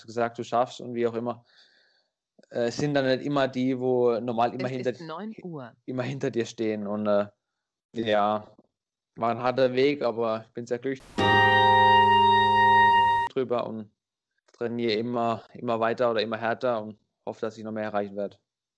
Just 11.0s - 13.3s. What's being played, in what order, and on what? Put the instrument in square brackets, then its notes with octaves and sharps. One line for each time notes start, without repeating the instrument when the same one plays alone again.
[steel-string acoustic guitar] G#2 G4 [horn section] A#5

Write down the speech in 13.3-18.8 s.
drüber und trainiere immer, immer weiter oder immer härter und hoffe, dass ich noch mehr erreichen werde.